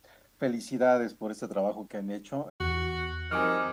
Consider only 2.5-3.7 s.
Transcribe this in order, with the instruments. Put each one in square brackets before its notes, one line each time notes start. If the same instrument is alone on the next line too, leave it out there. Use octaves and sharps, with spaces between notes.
[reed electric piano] E2 [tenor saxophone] F#4
[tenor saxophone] D#3 [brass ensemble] F3 G3 C4 [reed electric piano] G#5 D6 F6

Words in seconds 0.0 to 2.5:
Felicidades por este trabajo que han hecho.